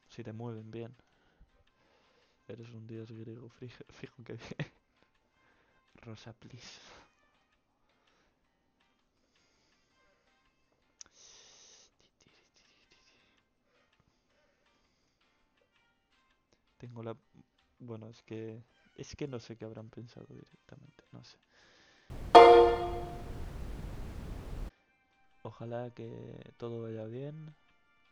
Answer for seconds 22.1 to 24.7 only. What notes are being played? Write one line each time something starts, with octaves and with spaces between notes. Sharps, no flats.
F4 A#4 F5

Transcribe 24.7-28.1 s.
Ojalá que todo vaya bien.